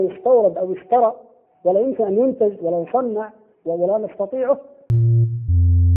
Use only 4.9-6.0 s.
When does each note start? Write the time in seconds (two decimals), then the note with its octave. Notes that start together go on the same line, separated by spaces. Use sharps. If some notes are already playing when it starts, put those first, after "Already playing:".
Already playing: A#2
5.48 F2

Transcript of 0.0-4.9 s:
يستورد أو يشترى ولا يمكن أن ينتج ولا يصنع ولا نستطيعه